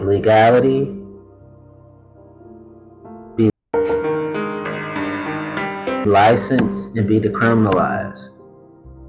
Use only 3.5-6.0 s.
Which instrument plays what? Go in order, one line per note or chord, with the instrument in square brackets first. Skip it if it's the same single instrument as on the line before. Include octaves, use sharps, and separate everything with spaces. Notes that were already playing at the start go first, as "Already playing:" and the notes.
[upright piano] G2 [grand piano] A#4
[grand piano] A#4
[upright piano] D#3
G#3
G#1
G2
D#3
G3
C4